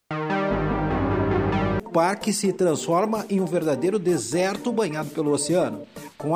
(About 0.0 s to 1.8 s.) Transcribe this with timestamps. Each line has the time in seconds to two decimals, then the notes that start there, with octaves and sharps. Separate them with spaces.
0.11 D#3
0.30 G3
0.51 G#1
0.70 G#1
0.91 F#2
1.11 F#2
1.31 F#2
1.52 G3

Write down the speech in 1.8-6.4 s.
parque se transforma em um verdadeiro deserto banhado pelo oceano. Com